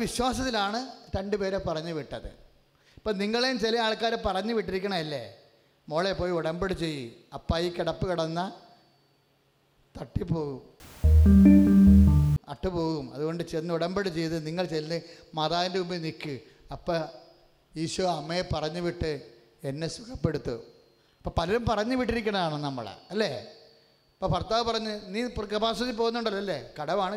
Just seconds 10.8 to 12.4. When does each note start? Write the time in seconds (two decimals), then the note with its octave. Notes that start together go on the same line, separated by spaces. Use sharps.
11.04 D#2
11.26 G3
11.45 D4
11.67 G3
11.87 D#2
12.07 D3